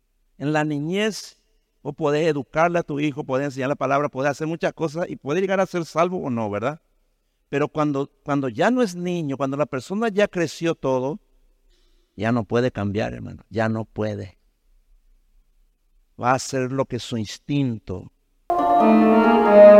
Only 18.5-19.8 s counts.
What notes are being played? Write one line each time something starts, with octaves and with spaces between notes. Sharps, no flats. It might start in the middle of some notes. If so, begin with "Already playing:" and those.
Already playing: F4
D4
D4
A3 D#4
A4
A#3
G#4
G#3 G#4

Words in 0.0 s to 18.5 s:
En la niñez, o puedes educarle a tu hijo, puedes enseñar la palabra, puedes hacer muchas cosas y puede llegar a ser salvo o no, ¿verdad? Pero cuando, cuando ya no es niño, cuando la persona ya creció todo, ya no puede cambiar, hermano, ya no puede. Va a hacer lo que su instinto,